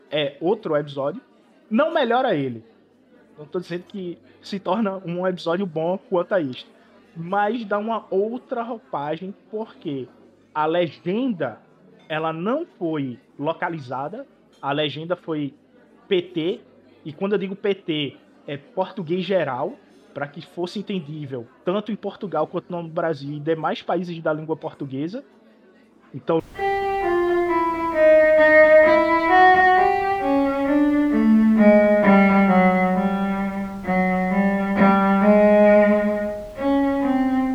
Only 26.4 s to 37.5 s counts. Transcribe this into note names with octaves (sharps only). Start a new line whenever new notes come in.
G4
F4
E4
D#4
D#4
E4
F#4
G4
C#4
D4
A3
G#3
G3
F#3
G3
F#3
G3
G3
G#3
C#4
C4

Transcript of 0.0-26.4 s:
é outro episódio. Não melhora ele, não estou dizendo que se torna um episódio bom quanto a isto. Mas dá uma outra roupagem, porque a legenda ela não foi localizada, a legenda foi PT, e quando eu digo PT, é português geral, para que fosse entendível tanto em Portugal quanto no Brasil e demais países da língua portuguesa. Então